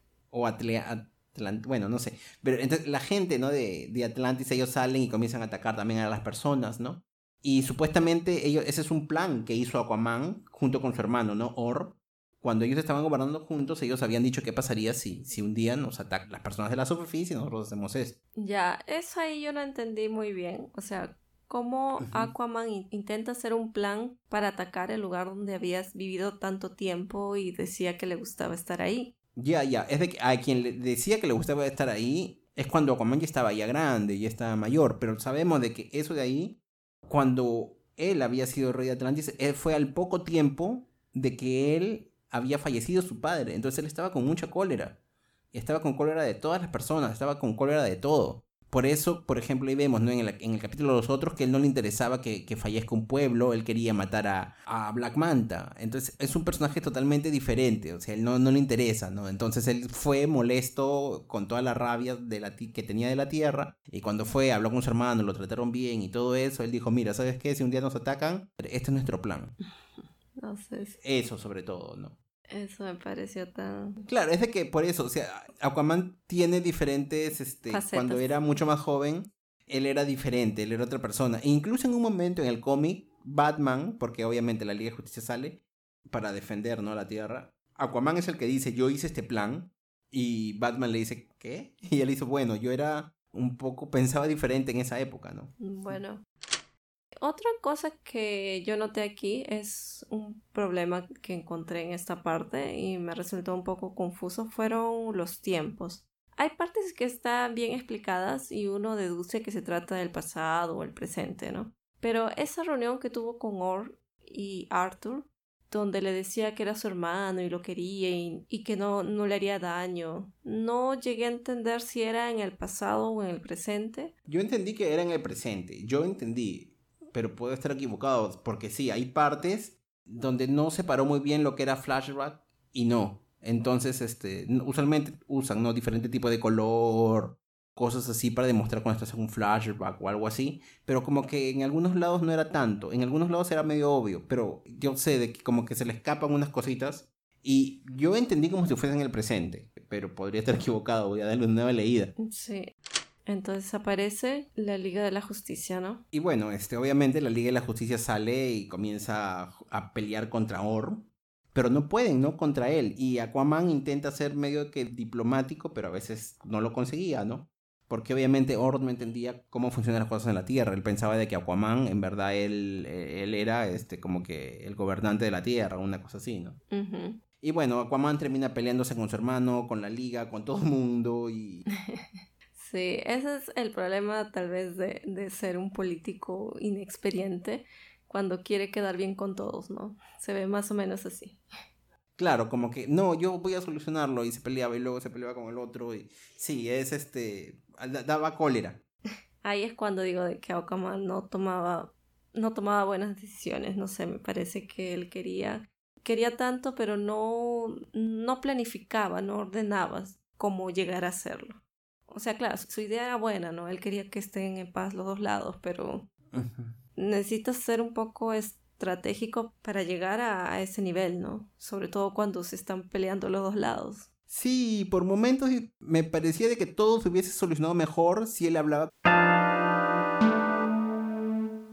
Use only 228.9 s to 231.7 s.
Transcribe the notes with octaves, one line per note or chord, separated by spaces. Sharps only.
F3 D4 D#4 G4 B4 F5 A5
A3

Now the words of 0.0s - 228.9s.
o atlea, bueno, no sé. Pero entonces la gente, ¿no? De, de Atlantis, ellos salen y comienzan a atacar también a las personas, ¿no? Y supuestamente ellos, ese es un plan que hizo Aquaman junto con su hermano, ¿no? Or, cuando ellos estaban gobernando juntos, ellos habían dicho qué pasaría si, si un día nos atacan las personas de la superficie y nosotros hacemos esto. Ya, eso ahí yo no entendí muy bien. O sea, cómo Aquaman intenta hacer un plan para atacar el lugar donde habías vivido tanto tiempo y decía que le gustaba estar ahí. Ya, ya, es de que a quien le decía que le gustaba estar ahí es cuando Aquaman ya estaba ya grande, ya estaba mayor, pero sabemos de que eso de ahí, cuando él había sido rey de Atlantis, él fue al poco tiempo de que él había fallecido su padre, entonces él estaba con mucha cólera, estaba con cólera de todas las personas, estaba con cólera de todo. Por eso, por ejemplo, ahí vemos ¿no? en, el, capítulo de los otros que él no le interesaba que, fallezca un pueblo, él quería matar a, Black Manta. Entonces es un personaje totalmente diferente, o sea, él no, no le interesa, ¿no? Entonces él fue molesto con toda la rabia de la que tenía de la tierra y cuando fue, habló con su hermano, lo trataron bien y todo eso, él dijo, mira, ¿sabes qué? Si un día nos atacan, este es nuestro plan. No sé. Eso sobre todo, ¿no? Eso me pareció tan... Claro, es de que por eso, o sea, Aquaman tiene diferentes, este, cuando era mucho más joven, él era diferente, él era otra persona. E incluso en un momento en el cómic, Batman, porque obviamente la Liga de Justicia sale para defender, ¿no? La Tierra. Aquaman es el que dice, yo hice este plan. Y Batman le dice, ¿qué? Y él dice, bueno, yo era un poco, pensaba diferente en esa época, ¿no? Bueno, otra cosa que yo noté aquí es un problema que encontré en esta parte y me resultó un poco confuso fueron los tiempos. Hay partes que están bien explicadas y uno deduce que se trata del pasado o el presente, ¿no? Pero esa reunión que tuvo con Or y Arthur, donde le decía que era su hermano y lo quería y, y, que no, no le haría daño, no llegué a entender si era en el pasado o en el presente. Yo entendí que era en el presente. Yo entendí pero puedo estar equivocado, porque sí, hay partes donde no separó muy bien lo que era flashback y no. Entonces, este, usualmente usan, ¿no? Diferente tipo de color, cosas así para demostrar cuando estás en un flashback o algo así. Pero como que en algunos lados no era tanto. En algunos lados era medio obvio. Pero yo sé de que como que se le escapan unas cositas. Y yo entendí como si fuese en el presente. Pero podría estar equivocado. Voy a darle una nueva leída. Sí. Entonces aparece la Liga de la Justicia, ¿no? Y bueno, este, obviamente la Liga de la Justicia sale y comienza a, pelear contra Or, pero no pueden, ¿no? Contra él. Y Aquaman intenta ser medio que diplomático, pero a veces no lo conseguía, ¿no? Porque obviamente Or no entendía cómo funcionan las cosas en la Tierra. Él pensaba de que Aquaman, en verdad, él, él era este, como que el gobernante de la Tierra, una cosa así, ¿no? Y bueno, Aquaman termina peleándose con su hermano, con la Liga, con todo el mundo y... Sí, ese es el problema tal vez de, de ser un político inexperiente cuando quiere quedar bien con todos, ¿no? Se ve más o menos así. Claro, como que no, yo voy a solucionarlo y se peleaba y luego se peleaba con el otro y sí, es este, daba cólera. Ahí es cuando digo de que Aquaman no tomaba, no tomaba buenas decisiones, no sé, me parece que él quería, quería tanto pero no, no planificaba, no ordenaba cómo llegar a hacerlo. O sea, claro, su idea era buena, ¿no? Él quería que estén en paz los dos lados, pero necesitas ser un poco estratégico para llegar a, ese nivel, ¿no? Sobre todo cuando se están peleando los dos lados. Sí, por momentos me parecía de que todo se hubiese solucionado mejor si él hablaba